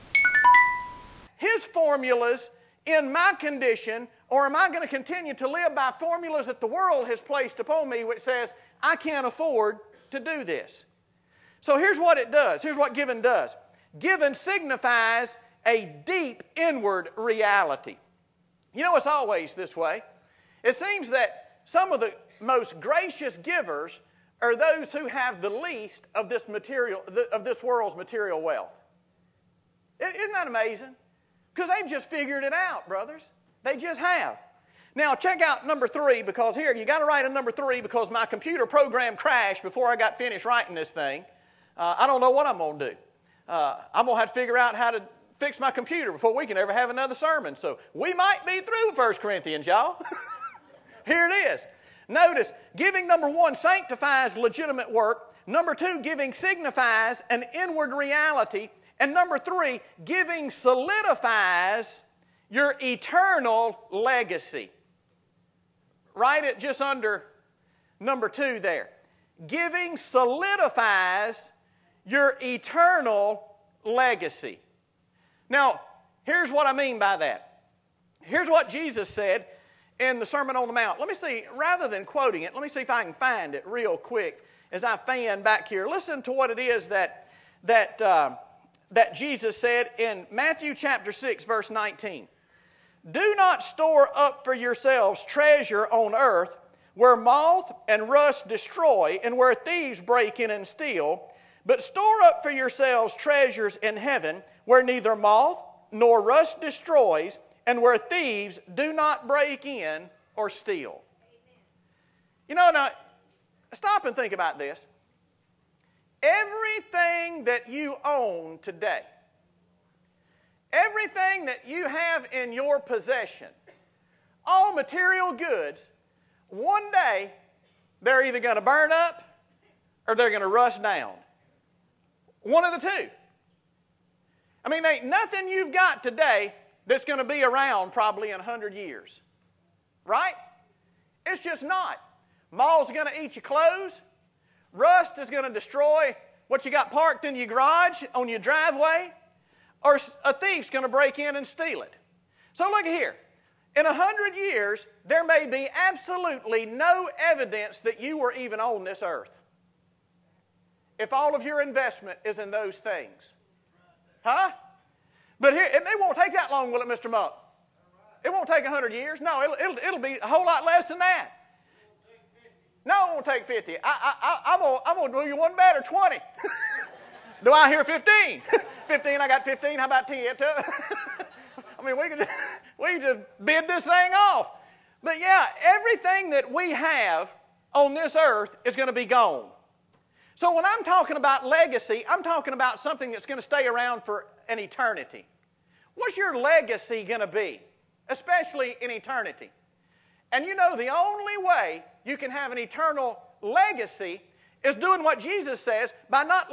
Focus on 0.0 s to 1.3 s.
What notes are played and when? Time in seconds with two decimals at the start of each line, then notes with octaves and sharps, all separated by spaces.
0.15 C#7
0.25 F#6
0.35 A6
0.44 B5
0.54 B6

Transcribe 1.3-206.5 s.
His formulas in my condition or am I going to continue to live by formulas that the world has placed upon me, which says, I can't afford to do this? So here's what it does. Here's what giving does giving signifies a deep inward reality. You know, it's always this way. It seems that some of the most gracious givers are those who have the least of this material of this world's material wealth. Isn't that amazing? Because they've just figured it out, brothers. They just have. Now, check out number three because here, you got to write a number three because my computer program crashed before I got finished writing this thing. Uh, I don't know what I'm going to do. Uh, I'm going to have to figure out how to fix my computer before we can ever have another sermon. So we might be through 1 Corinthians, y'all. here it is. Notice, giving number one sanctifies legitimate work. Number two, giving signifies an inward reality. And number three, giving solidifies your eternal legacy. Write it just under number two there. Giving solidifies your eternal legacy. Now, here's what I mean by that. Here's what Jesus said in the Sermon on the Mount. Let me see, rather than quoting it, let me see if I can find it real quick as I fan back here. Listen to what it is that, that, uh, that Jesus said in Matthew chapter 6, verse 19. Do not store up for yourselves treasure on earth where moth and rust destroy and where thieves break in and steal, but store up for yourselves treasures in heaven where neither moth nor rust destroys and where thieves do not break in or steal. You know, now, stop and think about this. Everything that you own today, everything that you have in your possession, all material goods, one day they're either going to burn up or they're going to rust down. One of the two. I mean, ain't nothing you've got today that's going to be around probably in 100 years. Right? It's just not. Moths are going to eat your clothes. Rust is going to destroy what you got parked in your garage, on your driveway. Or a thief's going to break in and steal it. So look here. In a hundred years, there may be absolutely no evidence that you were even on this earth. If all of your investment is in those things. Huh? But here, it, it won't take that long, will it, Mr. Muck? It won't take a hundred years. No, it'll, it'll, it'll be a whole lot less than that. No, it won't take 50. I, I, I, am going I'm to do you one better, 20. do I hear 15? 15, I got 15. How about 10? I mean, we can, just, we can just bid this thing off. But yeah, everything that we have on this earth is going to be gone. So when I'm talking about legacy, I'm talking about something that's going to stay around for an eternity. What's your legacy going to be, especially in eternity? And you know, the only way you can have an eternal legacy is doing what Jesus says by not